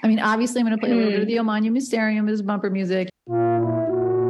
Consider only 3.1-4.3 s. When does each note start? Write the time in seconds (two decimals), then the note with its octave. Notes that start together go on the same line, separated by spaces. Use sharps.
3.28 A#2 F4
3.57 E4
3.88 A#2 F#4